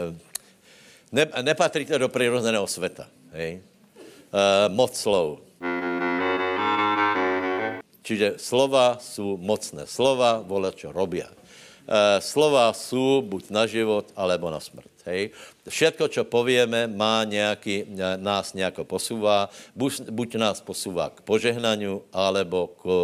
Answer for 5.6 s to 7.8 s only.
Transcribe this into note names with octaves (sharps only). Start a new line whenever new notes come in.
F2
F2
F2
F#2
F#2
G#2
G#2
G#2
F#2
F#2
A2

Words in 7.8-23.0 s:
Čiže slova jsou mocné. Slova vole, čo robia. Slova jsou buď na život, alebo na smrt. Hej. Všetko, čo povieme, má nějaký, nás nějako posúvá. Buď, buď nás posúvá k požehnaniu, alebo k,